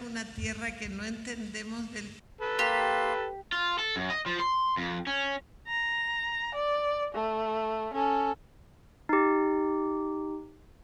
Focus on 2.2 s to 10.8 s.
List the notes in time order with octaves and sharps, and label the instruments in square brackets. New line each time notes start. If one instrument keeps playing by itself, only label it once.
[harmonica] A4 B4
[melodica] A#3 C6 [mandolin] G4
[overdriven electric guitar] F4
A4
F#2
D#5
F3
C6
F2
C#4
[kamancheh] A#5
D5
A3
C#4 A4
[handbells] D#4 G4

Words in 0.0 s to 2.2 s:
una tierra que no entendemos del